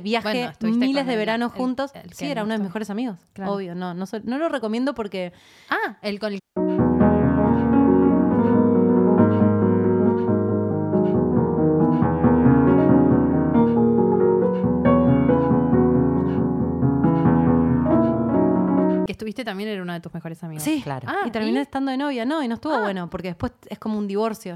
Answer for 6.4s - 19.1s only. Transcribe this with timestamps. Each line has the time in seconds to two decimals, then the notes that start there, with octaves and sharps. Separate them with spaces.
6.56 F#3 D#4
6.78 E2
7.00 E2 G#3
7.22 C#3
7.37 G#3
7.44 A#2 A#3
7.65 A#2
7.73 C#4
7.87 F#3
8.02 C#4
8.09 F#3 D#4
8.20 C#4
8.31 G#2 B3
8.39 A#3
8.47 B3
8.53 G#2
8.75 F#3
8.89 B3
8.96 F#3
9.07 G#3
9.18 G#2 A#3
9.40 G#2
9.61 F#3 B3
9.84 F#3
10.00 G#3
10.05 F#3 A#3
10.28 G#2
10.49 G#2
10.70 D#3
10.92 F#3 G#3
11.14 E2
11.31 B3
11.36 E2 A#3
11.58 D#3
11.80 E3 B3
12.02 E2
12.24 E2 A#3
12.45 C#3
12.67 F#3 C#4
12.78 D#4
12.89 E2 C#4
13.11 E2
13.32 D#3
13.54 A#2 A#3
13.76 A#2 G#4
13.97 F#3 G#4
14.12 G#4
14.20 F#3 A#4
14.41 F#3 B4
14.63 E2
14.85 E2 C#5
15.07 C#3
15.29 E3 B4
15.51 E2
15.72 E2 F#4
15.94 C#3
16.16 F#3
16.38 E2
16.60 E2
16.82 C#3
17.04 E3
17.25 E2
17.47 E2
17.68 C#3
17.86 D#4
17.90 A#2 E4
18.13 A#2
18.29 C#4
18.34 F#3 D#4
18.56 F#3
18.67 C#4
18.77 F#3 D#4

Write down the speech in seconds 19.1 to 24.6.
que estuviste también era uno de tus mejores amigos. Sí, claro. y Ah, terminé ¿y? estando de novia, no, y no estuvo Ah. bueno, porque después es como un divorcio.